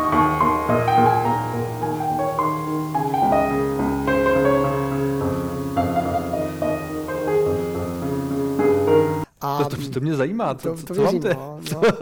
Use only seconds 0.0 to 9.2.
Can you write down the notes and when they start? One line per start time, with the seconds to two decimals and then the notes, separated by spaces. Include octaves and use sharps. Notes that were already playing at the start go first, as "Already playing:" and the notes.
Already playing: D#2 D#3 D#5 C#6
0.12 D#2 C#6
0.41 D#2 C6
0.68 A#2 D#5
0.88 G5
0.98 A#2
1.06 G#5
1.25 A#2 A#5
1.54 A#2
1.81 D#3 G#5
2.00 G5
2.10 D#2
2.19 C#5
2.38 D#3 C6
2.67 D#3
2.95 C#3 G#5
3.14 G5
3.22 C#2
3.32 D#5
3.51 C#3
3.79 C#2
4.07 C#3 C5
4.26 C5
4.35 C#3
4.45 C#5
4.64 C#3
4.91 C#3
5.21 F2
5.48 C#3
5.76 F2 F5
5.96 F5
6.05 F2
6.14 F5
6.33 D#3 D#5
6.62 D#2 D#5
6.89 D#3
7.08 C5
7.18 D#3
7.27 G#4
7.46 F2
7.75 F2
8.02 C#3
8.30 C#3
8.59 G2 G#4
8.87 D#3 A#4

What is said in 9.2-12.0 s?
A, to, to, to mě zajímá, co, to, to co věřím, no, no,